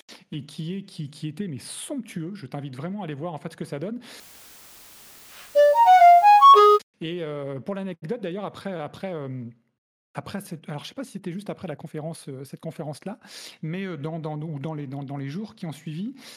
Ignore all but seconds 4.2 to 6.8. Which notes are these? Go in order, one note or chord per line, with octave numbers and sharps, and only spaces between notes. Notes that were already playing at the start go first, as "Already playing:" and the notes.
D5
A#5
F#5
F5
G#5
C#6
G#4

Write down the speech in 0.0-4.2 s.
et qui, est, qui, qui était mais somptueux. Je t'invite vraiment à aller voir en fait ce que ça donne.